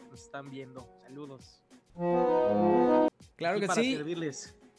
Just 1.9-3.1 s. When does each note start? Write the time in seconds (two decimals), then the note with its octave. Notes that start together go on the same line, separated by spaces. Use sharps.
1.97 F3
2.13 B3
2.27 D#4
2.42 G#2
2.58 F3
2.73 B3
2.87 D#4